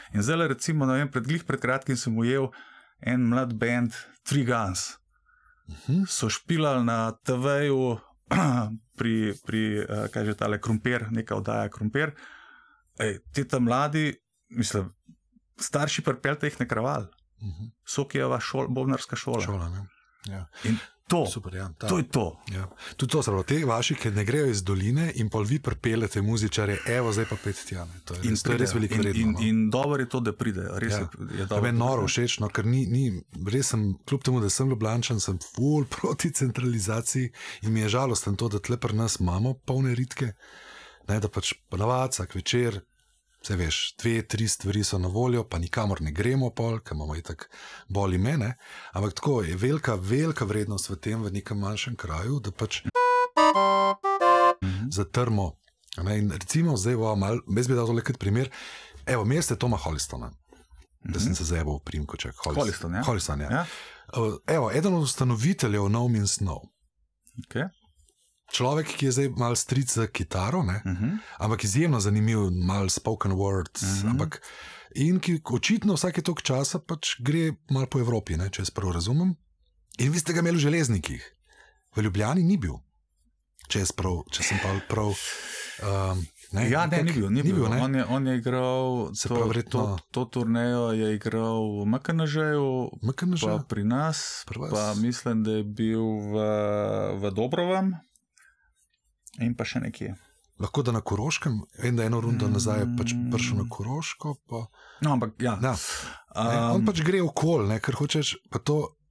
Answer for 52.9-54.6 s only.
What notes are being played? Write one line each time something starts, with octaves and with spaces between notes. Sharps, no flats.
B4
D#4 D5 A#5 B5
G3 C6
G4
F4 C5 D5